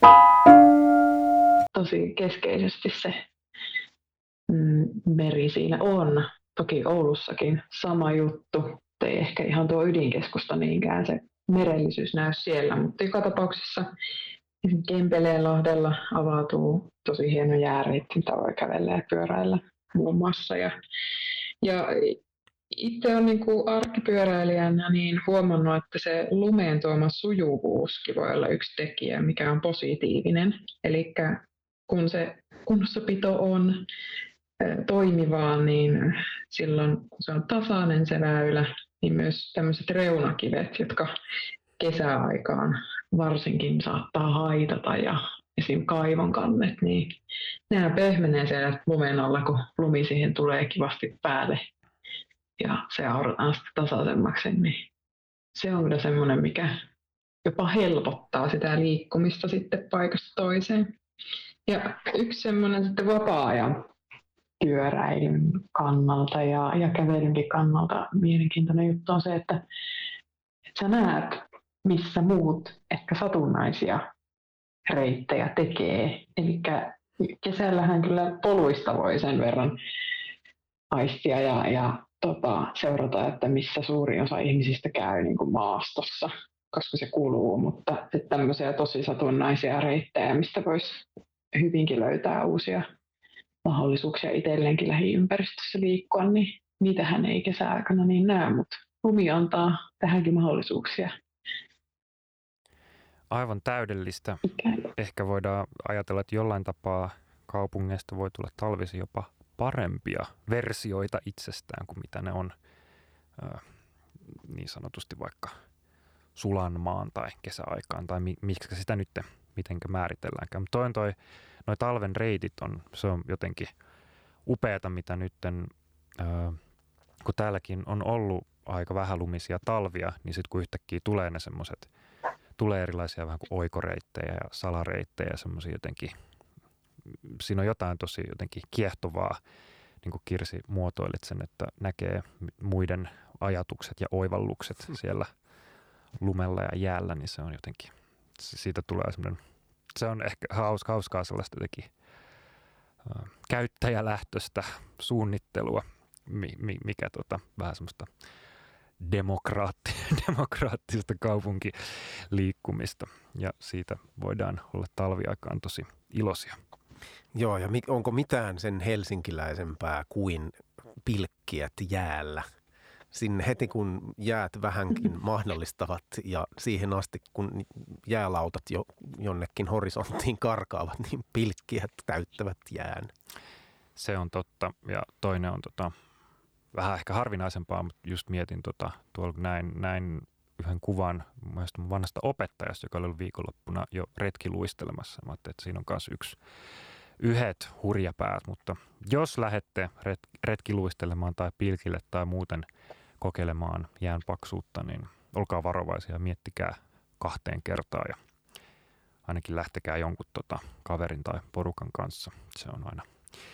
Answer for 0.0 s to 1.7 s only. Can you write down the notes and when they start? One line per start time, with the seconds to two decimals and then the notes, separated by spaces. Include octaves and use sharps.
0.02 F5 G#5 B5 D#6
0.46 D4 F5